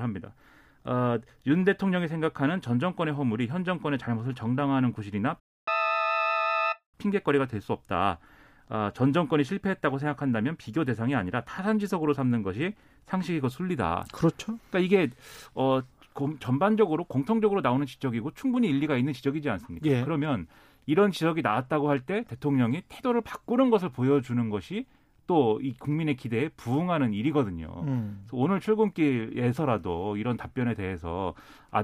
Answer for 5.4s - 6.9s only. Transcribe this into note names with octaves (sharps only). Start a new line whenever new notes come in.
E5 A5 D#6 E6